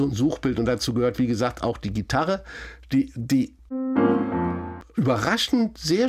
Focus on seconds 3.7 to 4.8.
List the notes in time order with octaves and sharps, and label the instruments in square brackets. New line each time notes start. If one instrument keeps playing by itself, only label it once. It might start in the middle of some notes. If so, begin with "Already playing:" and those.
Already playing: [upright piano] C4
[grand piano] G#2 F3 A#3 C#4
F2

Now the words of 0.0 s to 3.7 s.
ein Suchbild und dazu gehört, wie gesagt, auch die Gitarre, die, die